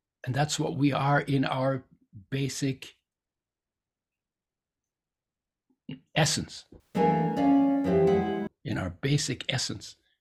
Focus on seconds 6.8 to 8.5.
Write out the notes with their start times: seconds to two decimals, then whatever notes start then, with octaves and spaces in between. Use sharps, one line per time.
6.95 E3 A3 A#3 D4 A#4 G#5
7.37 C#4 C#5 D5 F5
7.84 E3 F3 E4 G4
8.07 G#3 E4 F#5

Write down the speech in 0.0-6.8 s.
and that's what we are in our basic essence,